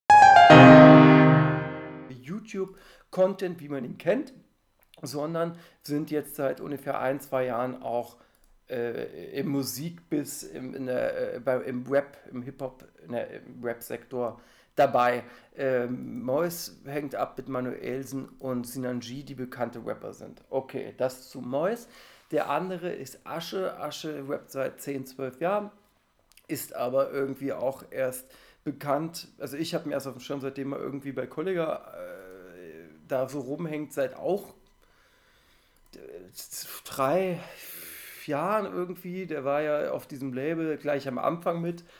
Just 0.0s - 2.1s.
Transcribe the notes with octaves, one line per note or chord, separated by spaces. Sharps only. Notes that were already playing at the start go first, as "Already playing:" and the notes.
G#5
G5
F5
F2 C3 D#3 D#5